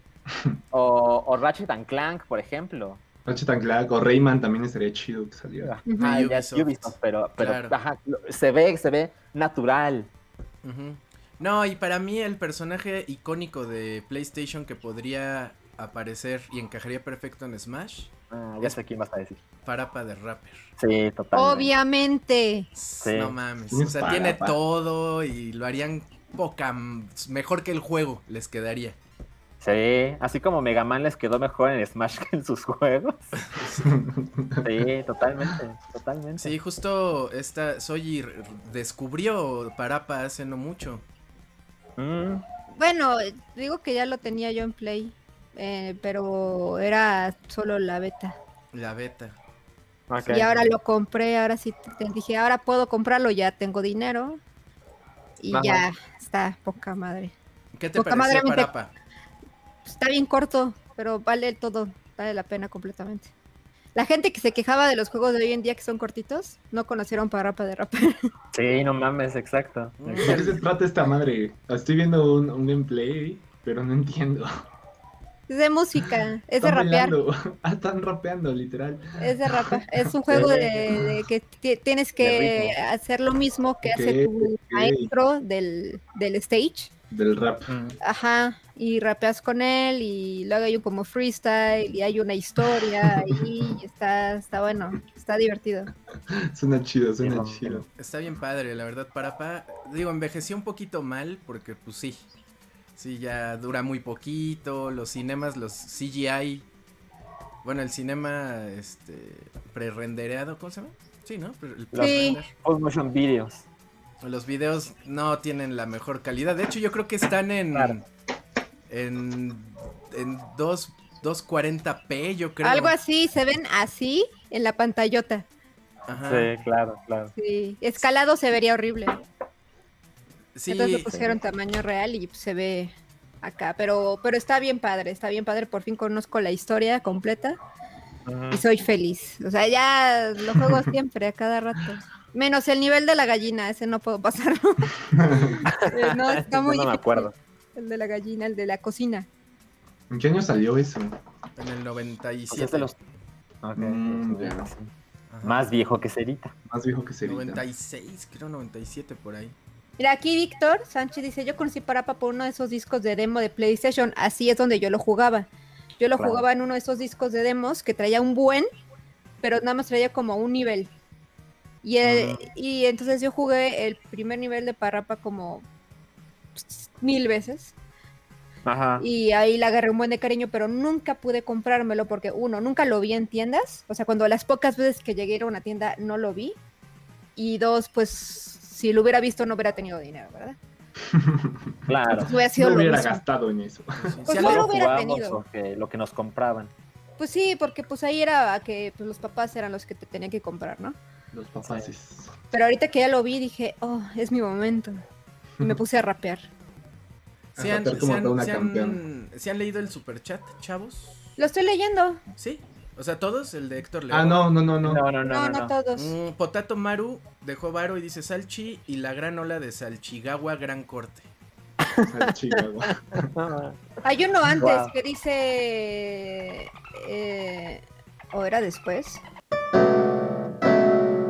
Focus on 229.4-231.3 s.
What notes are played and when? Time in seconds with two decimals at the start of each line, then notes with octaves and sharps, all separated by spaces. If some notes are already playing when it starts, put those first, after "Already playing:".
229.52 D5
229.73 C#2 B2 F#3 A3
230.62 C#2 B2 F#3 A3 E5